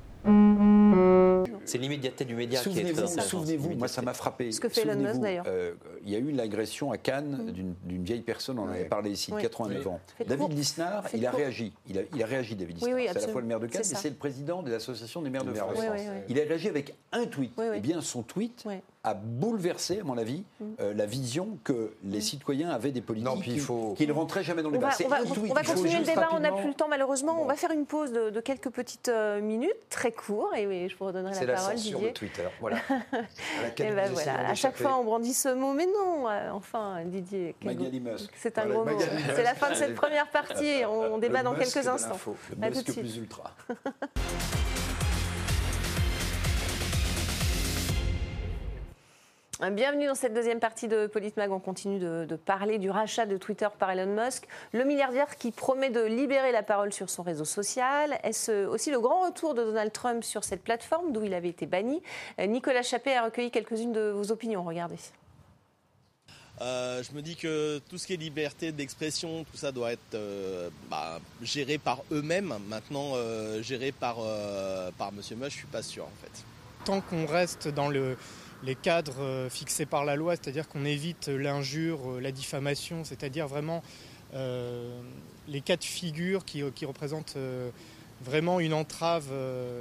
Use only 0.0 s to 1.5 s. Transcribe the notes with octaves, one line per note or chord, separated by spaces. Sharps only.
G#3
G#3
F#3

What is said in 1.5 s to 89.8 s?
c'est l'immédiateté du média souvenez-vous, qui est Souvenez-vous, moi ça m'a frappé. Ce que fait Elon Musk d'ailleurs. Euh, il y a eu une agression à Cannes mm. d'une vieille personne, on en avait parlé ici, de 89 ans. David Lisnard, il a réagi. Il a, il a réagi, David Lisnard. c'est à la fois le maire de Cannes, mais c'est le président de l'association des maires de France. Il a réagi avec un tweet. Eh bien, son tweet a bouleversé, à mon avis, mm. euh, la vision que les mm. citoyens avaient des politiques qui, faut... qui, ne rentraient jamais dans les débats. On va, on va continuer le débat, on n'a plus le temps malheureusement. On va faire une pause de, quelques petites euh, minutes, très court, et je vous redonnerai la, parole, Didier. C'est la Twitter, voilà. à, ben voilà. à chaque fois, on brandit ce mot, mais non, euh, enfin, Didier. C'est un gros mot. C'est la fin de cette première partie, on, débat dans quelques instants. Le Musk plus ultra. Bienvenue dans cette deuxième partie de Politmag. On continue de, parler du rachat de Twitter par Elon Musk, le milliardaire qui promet de libérer la parole sur son réseau social. Est-ce aussi le grand retour de Donald Trump sur cette plateforme d'où il avait été banni? Nicolas Chappé a recueilli quelques-unes de vos opinions. Regardez. Euh, je me dis que tout ce qui est liberté d'expression, tout ça doit être euh, bah, géré par eux-mêmes. Maintenant, euh, géré par, par Monsieur Musk, je suis pas sûr en fait. Tant qu'on reste dans le, les cadres euh, fixés par la loi, c'est-à-dire qu'on évite l'injure, euh, la diffamation, c'est-à-dire vraiment euh, les cas de figure qui, représentent vraiment une entrave